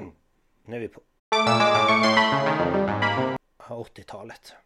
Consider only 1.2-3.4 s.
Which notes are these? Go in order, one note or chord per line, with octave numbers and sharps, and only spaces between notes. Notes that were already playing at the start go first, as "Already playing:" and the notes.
A3 D6
A#2 E6
G#3 D6
A2 D6
A3 C#6
A2 C6
A3 B5
C#3
D#3
F2
G3
G#2
A#3 B5
C3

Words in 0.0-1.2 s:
nu är vi på